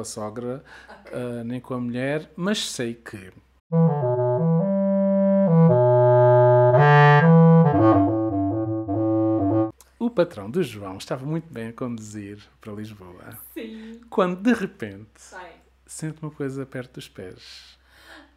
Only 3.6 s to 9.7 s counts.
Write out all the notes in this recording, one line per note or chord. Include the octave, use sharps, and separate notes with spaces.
E3
D3
B2
B2
E3
G3
E3
B2
B2
D3
E3
D3
G2
A2
G2
A2
G2
A2
A2
G2
A2
G2
A2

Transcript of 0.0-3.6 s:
a sogra, Ok. ah, nem com a mulher, mas sei que